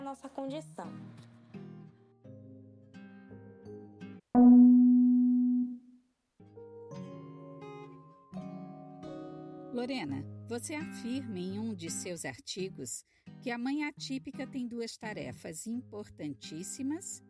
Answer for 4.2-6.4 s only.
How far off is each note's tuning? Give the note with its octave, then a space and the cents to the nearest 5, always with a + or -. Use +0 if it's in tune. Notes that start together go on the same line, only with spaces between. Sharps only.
B3 +5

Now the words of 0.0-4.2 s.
nossa condição.